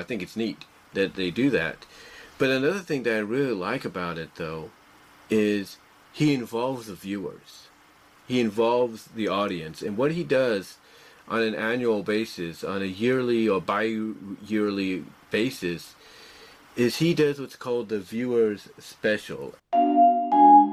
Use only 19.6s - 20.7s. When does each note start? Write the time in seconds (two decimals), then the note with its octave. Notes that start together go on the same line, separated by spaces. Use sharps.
19.73 B3 D4 F#4 F5
20.32 G#3 D4 F#4 G#5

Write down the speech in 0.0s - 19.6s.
I think it's neat that they do that but another thing that I really like about it, though, is he involves the viewers. He involves the audience. And what he does on an annual basis, on a yearly or bi-yearly basis, is he does what's called the viewers special.